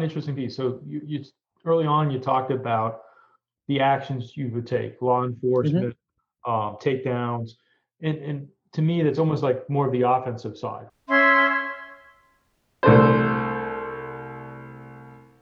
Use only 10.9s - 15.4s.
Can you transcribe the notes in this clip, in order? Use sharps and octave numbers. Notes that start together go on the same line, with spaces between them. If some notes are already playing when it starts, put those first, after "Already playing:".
C#4 E5 C6
C2 A3 D4 C5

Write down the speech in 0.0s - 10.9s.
interesting piece so you, you early on you talked about the actions you would take law enforcement mm-hmm. um, takedowns, and and to me, that's almost like more of the offensive side,